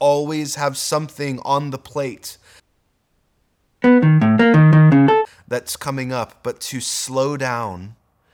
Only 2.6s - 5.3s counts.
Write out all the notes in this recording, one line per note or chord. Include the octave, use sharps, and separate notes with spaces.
B3
D#3
A2
A#3
D#3
D#3
C#3
A4